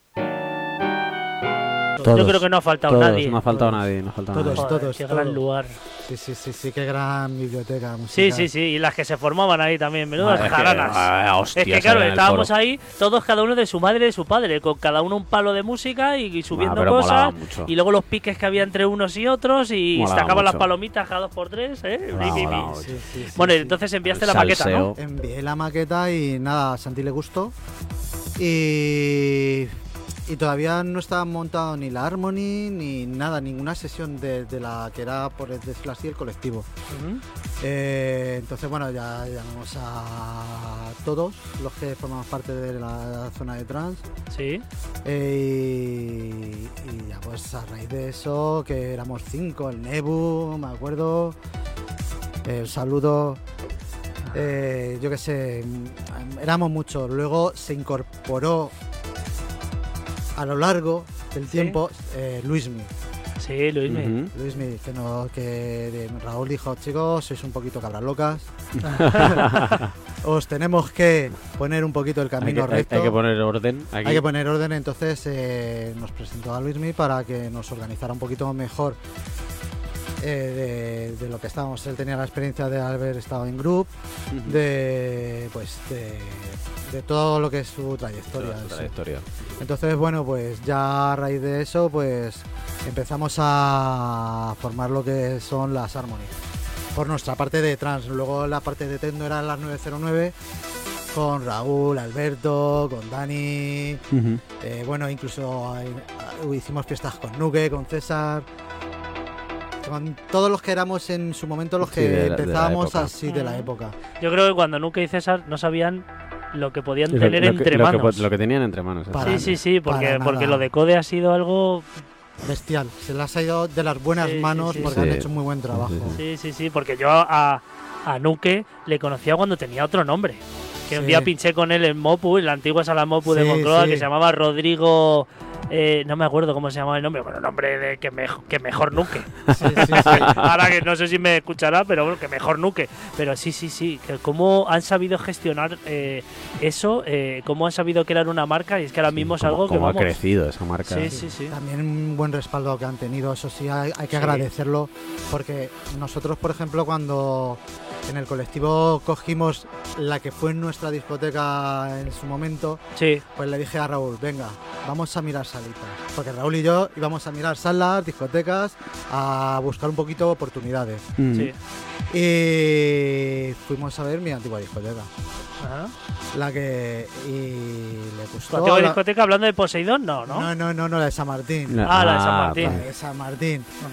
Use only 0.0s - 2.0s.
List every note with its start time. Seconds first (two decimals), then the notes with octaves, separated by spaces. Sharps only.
0.17 D#3 F#3 A#3 D4 A5
0.79 G3 A#3 D#4 F#4 G5
1.11 F#5
1.42 B2 G#3 B3 F5